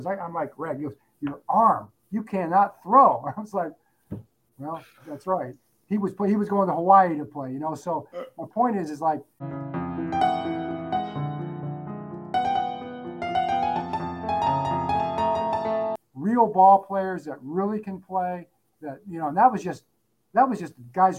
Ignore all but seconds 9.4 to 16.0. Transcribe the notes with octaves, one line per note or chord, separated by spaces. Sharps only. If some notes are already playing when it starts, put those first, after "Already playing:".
Already playing: C#3 E3
C#3
F2
E3
G5
A3 F#5
E3
E3
G#3 F#5
D3
F3
D3
G#3
F3
B3 F#5
G5
B3 F#5
B3
F3
F5
F3
F#5
B3 G5
G#5
F2 A5
A5
F2
A3
G#5
A#5
C#3 A5
A#5
F2
A3 G#5
A5
A3 A#5
A#5
A3
A5
A3